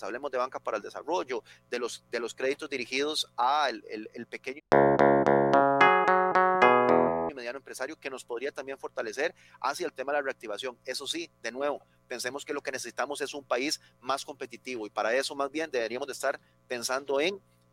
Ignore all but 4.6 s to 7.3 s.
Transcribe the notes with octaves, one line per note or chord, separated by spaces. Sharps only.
C#2
C#2
C#2
C#3
F#3 G#4
F#3
F#3
B2 G#4
E2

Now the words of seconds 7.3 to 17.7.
y mediano empresario, que nos podría también fortalecer hacia el tema de la reactivación. Eso sí, de nuevo, pensemos que lo que necesitamos es un país más competitivo y para eso más bien deberíamos de estar pensando en